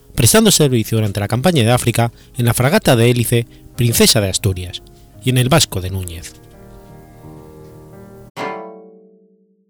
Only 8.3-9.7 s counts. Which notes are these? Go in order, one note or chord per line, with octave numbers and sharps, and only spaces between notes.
F#3 G3 A3 E4 F4 G4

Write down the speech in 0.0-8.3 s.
prestando servicio durante la campaña de África en la fragata de hélice Princesa de Asturias y en el Vasco de Núñez.